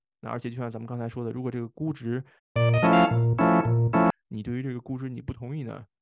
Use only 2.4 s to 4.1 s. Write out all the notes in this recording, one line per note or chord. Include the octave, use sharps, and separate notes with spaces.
A#2 D5
D#5
F3 A3 C#4 E4
F5
A#2
F3 A3 C#4 E4
A#2
F3 A3 C#4 E4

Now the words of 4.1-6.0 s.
你对于这个估值你不同意呢，